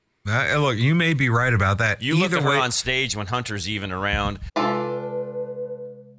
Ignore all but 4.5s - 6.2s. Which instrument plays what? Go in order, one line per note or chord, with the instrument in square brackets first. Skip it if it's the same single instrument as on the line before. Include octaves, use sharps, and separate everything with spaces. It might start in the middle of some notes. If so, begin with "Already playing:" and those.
[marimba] C3 G#3 [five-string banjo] D4 F4 A4 [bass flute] B4